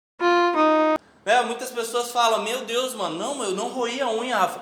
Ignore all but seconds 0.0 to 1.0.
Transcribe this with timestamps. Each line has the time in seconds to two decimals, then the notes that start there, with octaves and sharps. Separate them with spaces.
0.20 F4
0.56 D#4